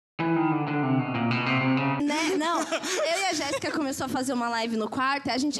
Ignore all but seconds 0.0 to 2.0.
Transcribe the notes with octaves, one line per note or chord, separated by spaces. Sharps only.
E3
D#3
D3
D3
C3
B2
A#2
B2
C3
C3
C#3